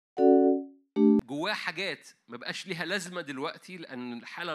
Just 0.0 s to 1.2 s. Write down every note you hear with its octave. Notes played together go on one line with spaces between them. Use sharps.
C#4 F#4 A4 D5 F#5
A3 D4 G4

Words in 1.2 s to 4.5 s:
جواه حاجات ما بقاش ليها لازمة دلوقتي لأن الحالة